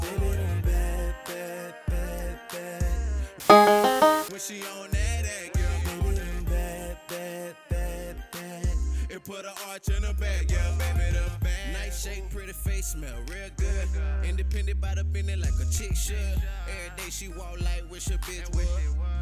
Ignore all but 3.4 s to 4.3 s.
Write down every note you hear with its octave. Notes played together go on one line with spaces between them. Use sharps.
G#3 G#4
G#3
C4
D#4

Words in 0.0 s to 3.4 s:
Baby, them bad, bad, bad, bad.